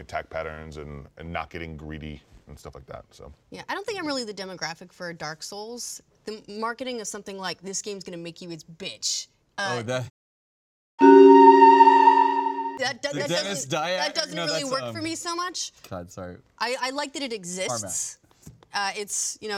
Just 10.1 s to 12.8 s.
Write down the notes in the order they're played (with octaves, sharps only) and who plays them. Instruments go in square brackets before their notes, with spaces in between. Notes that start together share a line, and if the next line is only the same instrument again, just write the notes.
[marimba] C#4 F#4 G4 [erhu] A#5